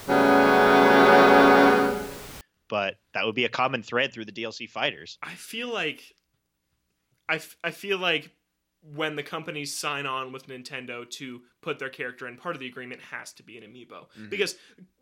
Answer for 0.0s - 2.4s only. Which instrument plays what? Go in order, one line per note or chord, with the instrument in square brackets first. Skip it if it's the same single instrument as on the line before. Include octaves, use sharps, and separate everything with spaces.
[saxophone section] C#3 F#3 G3 A3 B3 C#4